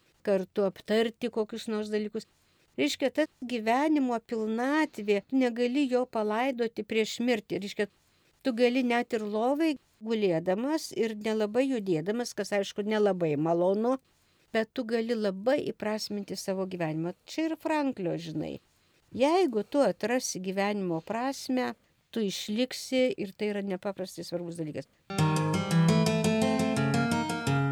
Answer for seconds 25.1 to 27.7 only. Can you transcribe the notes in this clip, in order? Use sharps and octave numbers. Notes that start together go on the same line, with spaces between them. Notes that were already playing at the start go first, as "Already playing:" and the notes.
Already playing: G3
D#3
G#2
G3
E3
A3
A3
A3
C4
A3
C#3
A#3
D#4
A#3
C#3